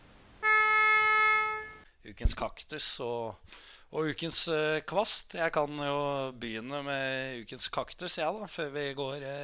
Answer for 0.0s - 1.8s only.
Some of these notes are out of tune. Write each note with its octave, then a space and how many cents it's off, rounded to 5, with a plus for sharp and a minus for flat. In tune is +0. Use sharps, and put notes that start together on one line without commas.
A4 -35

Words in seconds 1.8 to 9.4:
Ukens kaktus og, og Ukens kvast. Jeg kan jo begynne med Ukens kaktus, ja, da, før vi går